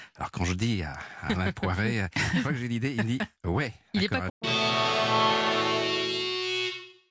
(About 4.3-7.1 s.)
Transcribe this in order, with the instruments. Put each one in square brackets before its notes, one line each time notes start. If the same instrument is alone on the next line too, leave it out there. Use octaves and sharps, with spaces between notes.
[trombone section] E2 A2 A3 [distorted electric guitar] F#4 D#5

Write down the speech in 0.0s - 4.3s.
Alors quand je dis à, à Alain Poiret, une fois que j'ai l'idée, il dit ouais, Il est pas un